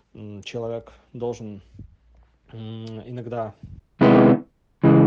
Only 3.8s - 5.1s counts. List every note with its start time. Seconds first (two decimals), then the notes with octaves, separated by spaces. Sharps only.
4.01 C3 D#3 G#3 B3 E4
4.84 C#3 E3 G#3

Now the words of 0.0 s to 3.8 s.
человек должен иногда